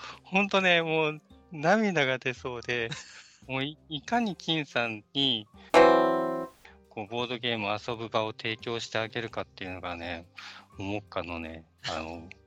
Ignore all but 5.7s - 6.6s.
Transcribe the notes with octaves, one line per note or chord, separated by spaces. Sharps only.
E3 F#3 C4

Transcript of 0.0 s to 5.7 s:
本当ね、もう涙が出そうで、もういかに金さんに、